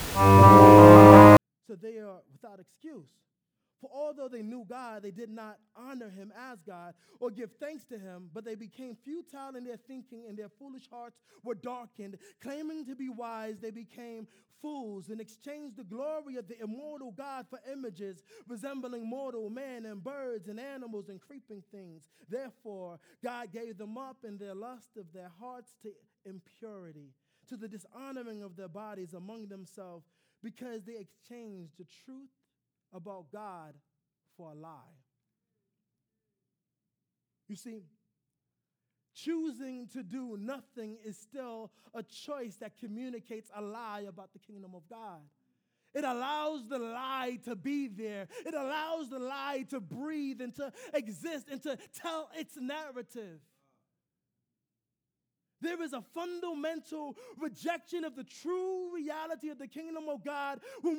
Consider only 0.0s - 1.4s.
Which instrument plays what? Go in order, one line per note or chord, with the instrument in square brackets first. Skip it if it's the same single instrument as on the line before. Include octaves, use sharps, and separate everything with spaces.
[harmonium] G2 [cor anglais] G3
[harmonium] A#2
[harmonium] G#2 [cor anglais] G3
[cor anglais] G3
F3
G3
G3
G#3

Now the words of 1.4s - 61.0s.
So they are without excuse. For although they knew God, they did not honor him as God or give thanks to him, but they became futile in their thinking and their foolish hearts were darkened. Claiming to be wise, they became fools and exchanged the glory of the immortal God for images resembling mortal men and birds and animals and creeping things. Therefore, God gave them up in their lust of their hearts to impurity, to the dishonoring of their bodies among themselves, because they exchanged the truth about God for a lie. You see, choosing to do nothing is still a choice that communicates a lie about the kingdom of God. It allows the lie to be there. It allows the lie to breathe and to exist and to tell its narrative. There is a fundamental rejection of the true reality of the kingdom of God when